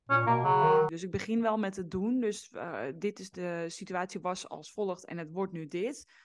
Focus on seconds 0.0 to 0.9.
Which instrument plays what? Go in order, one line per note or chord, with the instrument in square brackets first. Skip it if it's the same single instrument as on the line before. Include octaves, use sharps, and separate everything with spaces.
[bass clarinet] A#2 [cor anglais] C#4
[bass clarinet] B2 [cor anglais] A#3
[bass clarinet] C#3 [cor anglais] F#3
[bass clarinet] D#3